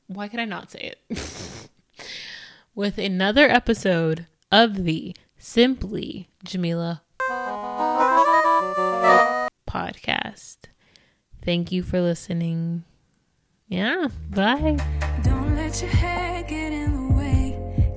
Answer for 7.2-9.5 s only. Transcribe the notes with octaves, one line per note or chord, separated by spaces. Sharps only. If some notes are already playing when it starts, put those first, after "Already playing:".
Already playing: C5
B3
G#3
B3
D#4
C4
B4
E4 C5
C#5
E4 D5
D#5
E4 D5
F#3
F#3
A#3
E5
B3 D#5
B3